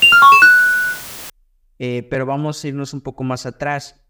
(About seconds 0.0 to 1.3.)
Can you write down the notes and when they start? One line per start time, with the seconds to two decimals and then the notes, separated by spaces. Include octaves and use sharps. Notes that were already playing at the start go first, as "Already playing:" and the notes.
0.02 F7
0.12 F6
0.22 C#6
0.32 E7
0.42 F#6